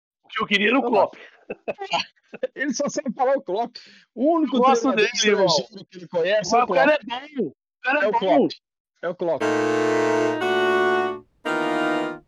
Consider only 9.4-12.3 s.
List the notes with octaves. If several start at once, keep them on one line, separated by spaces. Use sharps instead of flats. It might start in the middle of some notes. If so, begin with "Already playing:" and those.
A#2 A3 D#4
A#2 A3 D4 F#4
D#3 E3 A#3 B3 D#4 F4